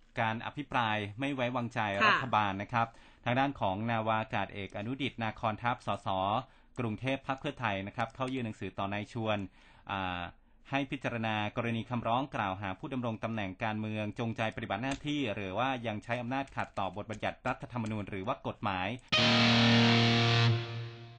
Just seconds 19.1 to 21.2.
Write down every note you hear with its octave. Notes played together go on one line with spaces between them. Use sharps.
A#2 D#5